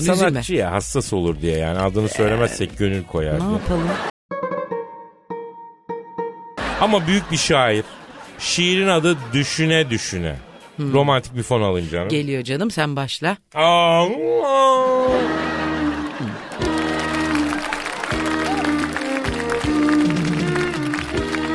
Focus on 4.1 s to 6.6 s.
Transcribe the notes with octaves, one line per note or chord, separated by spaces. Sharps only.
C#5
C5
C#5
C5
A#4
A#4
A#4
A#4